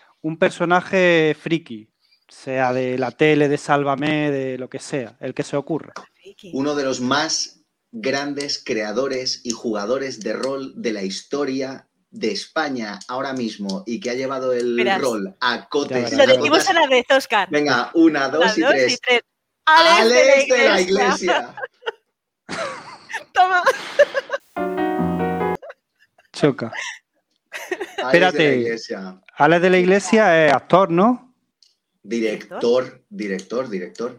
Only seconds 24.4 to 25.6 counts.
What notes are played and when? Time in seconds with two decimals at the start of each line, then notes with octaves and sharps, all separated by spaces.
24.56 F#3 D4 F4
24.77 D#4 F#4
24.99 F2
25.19 F#4 A#4
25.40 F#4 G#4 B4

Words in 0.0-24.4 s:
un personaje friki, sea de la tele, de Sálvame, de lo que sea, el que se ocurra. Uno de los más grandes creadores y jugadores de rol de la historia de España ahora mismo y que ha llevado el Verás. rol a cotes. Lo decimos a la vez, Oscar. Venga, una, dos, y, dos tres. y tres. Alex, de la iglesia. iglesia. Toma.